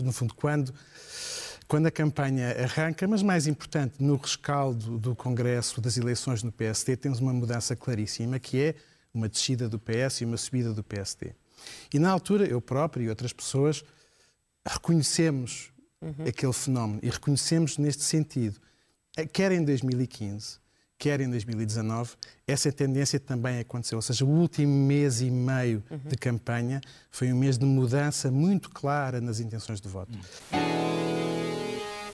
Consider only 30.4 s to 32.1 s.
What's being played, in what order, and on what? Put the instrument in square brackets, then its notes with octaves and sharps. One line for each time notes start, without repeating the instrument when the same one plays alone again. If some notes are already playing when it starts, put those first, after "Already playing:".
[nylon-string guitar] B2 C#4 D4 [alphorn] E3 [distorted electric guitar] G#4 D#5 [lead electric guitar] A4 F#5